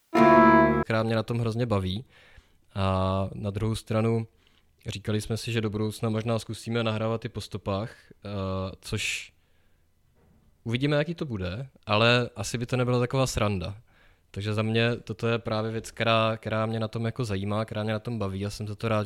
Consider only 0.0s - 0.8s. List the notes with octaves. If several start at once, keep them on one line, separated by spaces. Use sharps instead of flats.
D2 A#3 E4 F4